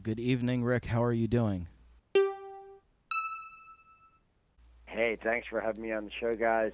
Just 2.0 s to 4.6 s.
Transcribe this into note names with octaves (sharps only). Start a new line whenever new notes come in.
G4
E6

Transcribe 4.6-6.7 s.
Hey, thanks for having me on the show, guys.